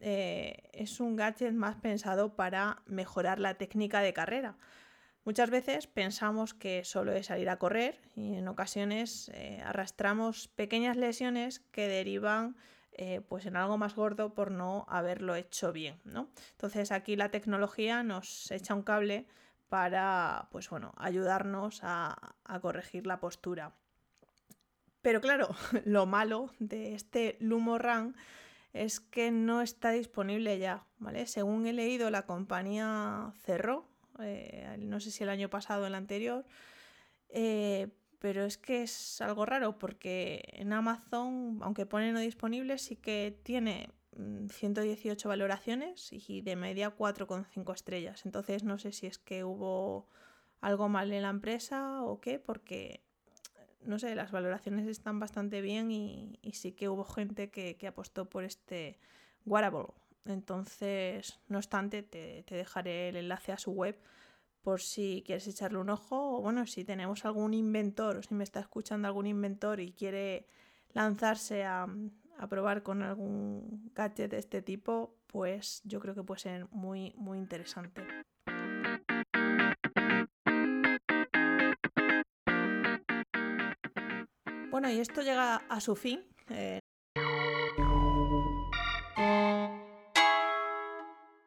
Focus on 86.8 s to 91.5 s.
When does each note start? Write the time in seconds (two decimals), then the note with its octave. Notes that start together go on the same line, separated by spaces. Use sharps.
87.16 D3 A#4 B5 C#6
87.78 F1 D3 B5
88.73 F5 D6 A#6
89.16 G#3 A5 C6
90.16 E4 G#4 C#6